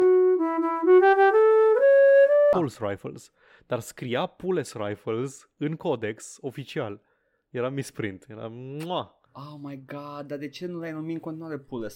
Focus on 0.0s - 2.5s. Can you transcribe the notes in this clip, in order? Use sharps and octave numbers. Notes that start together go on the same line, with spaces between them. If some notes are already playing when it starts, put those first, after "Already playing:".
Already playing: F#4
E4
E4
F#4
G4
G4
A4
B4
C#5
D5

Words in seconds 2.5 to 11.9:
Pulse Rifles. Dar scria Pules Rifles în codex oficial. Era misprint. Era... Mua! Oh my god, dar de ce nu l-ai numit în continuare Pules?